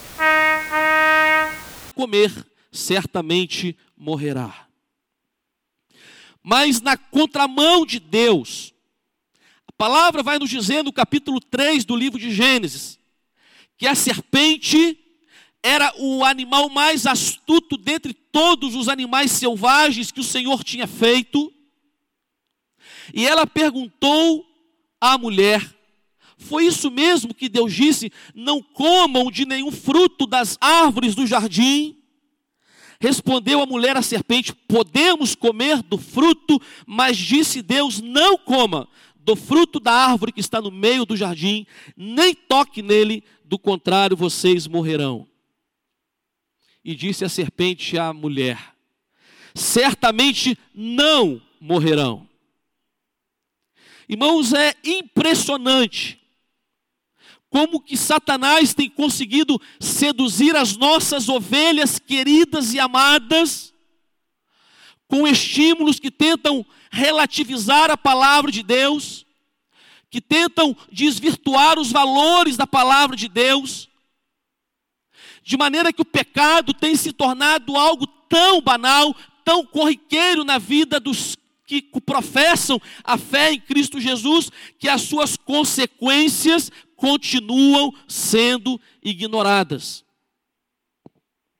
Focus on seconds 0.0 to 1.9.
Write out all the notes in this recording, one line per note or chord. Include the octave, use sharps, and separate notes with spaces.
D#4
D#4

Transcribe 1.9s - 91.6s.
comer, certamente morrerá. Mas na contramão de Deus, a palavra vai nos dizer no capítulo 3 do livro de Gênesis, que a serpente era o animal mais astuto dentre todos os animais selvagens que o Senhor tinha feito. E ela perguntou à mulher: Foi isso mesmo que Deus disse? Não comam de nenhum fruto das árvores do jardim? Respondeu a mulher à serpente: Podemos comer do fruto, mas disse Deus: Não coma do fruto da árvore que está no meio do jardim, nem toque nele, do contrário vocês morrerão. E disse a serpente à mulher: Certamente não morrerão. Irmãos, é impressionante como que Satanás tem conseguido seduzir as nossas ovelhas queridas e amadas? Com estímulos que tentam relativizar a palavra de Deus, que tentam desvirtuar os valores da palavra de Deus, de maneira que o pecado tem se tornado algo tão banal, tão corriqueiro na vida dos que professam a fé em Cristo Jesus, que as suas consequências continuam sendo ignoradas.